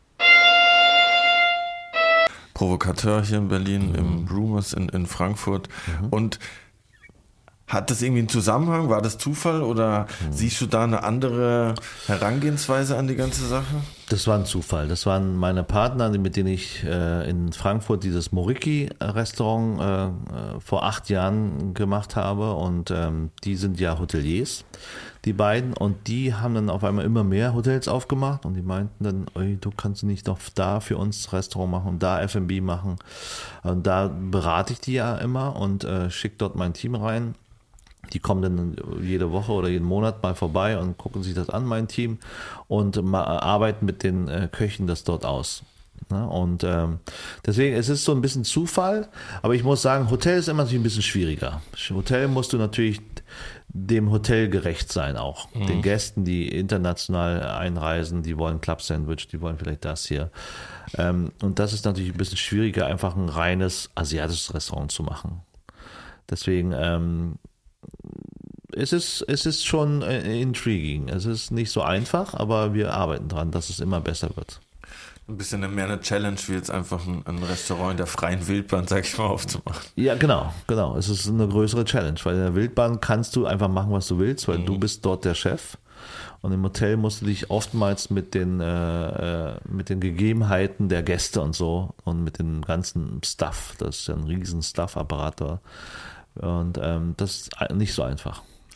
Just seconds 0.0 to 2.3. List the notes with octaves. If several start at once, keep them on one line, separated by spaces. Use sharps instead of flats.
F5
E5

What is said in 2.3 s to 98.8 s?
Provokateur hier in Berlin, im Rumors in, in Frankfurt. Und Hat das irgendwie einen Zusammenhang? War das Zufall oder Hm. siehst du da eine andere Herangehensweise an die ganze Sache? Das war ein Zufall. Das waren meine Partner, mit denen ich äh, in Frankfurt dieses Moriki-Restaurant äh, äh, vor acht Jahren gemacht habe. Und ähm, die sind ja Hoteliers, die beiden. Und die haben dann auf einmal immer mehr Hotels aufgemacht. Und die meinten dann, du kannst nicht noch da für uns Restaurant machen und da F&B machen. Und da berate ich die ja immer und äh, schicke dort mein Team rein. Die kommen dann jede Woche oder jeden Monat mal vorbei und gucken sich das an, mein Team, und arbeiten mit den äh, Köchen das dort aus. Ne? Und ähm, deswegen, es ist so ein bisschen Zufall, aber ich muss sagen, Hotel ist immer natürlich ein bisschen schwieriger. Hotel musst du natürlich dem Hotel gerecht sein auch. Den Gästen, die international einreisen, die wollen Club Sandwich, die wollen vielleicht das hier. Ähm, und das ist natürlich ein bisschen schwieriger, einfach ein reines asiatisches Restaurant zu machen. Deswegen, ähm, es ist, es ist schon äh, intriguing. Es ist nicht so einfach, aber wir arbeiten dran, dass es immer besser wird. Ein bisschen mehr eine Challenge, wie jetzt einfach ein, ein Restaurant in der freien Wildbahn, sag ich mal, aufzumachen. Ja, genau, genau. Es ist eine größere Challenge, weil in der Wildbahn kannst du einfach machen, was du willst, weil du bist dort der Chef. Und im Hotel musst du dich oftmals mit den, äh, äh, mit den Gegebenheiten der Gäste und so und mit dem ganzen Stuff, das ist ja ein riesen Stuff-Apparat da. Und ähm, das ist nicht so einfach.